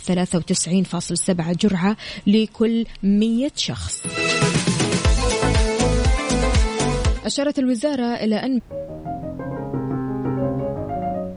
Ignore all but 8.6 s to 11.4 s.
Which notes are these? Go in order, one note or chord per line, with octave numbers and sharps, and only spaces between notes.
D#2 C#5
D#2 D#5
F1 F5
F1 D#5
C#3 C5
C5
G#3 A#4
C3 A#4
C3
G#3
C3 A#4
C#5
C#2 C5
G#3 C#5
G#1 D#5
F5
F#3
F5
F#2 D#5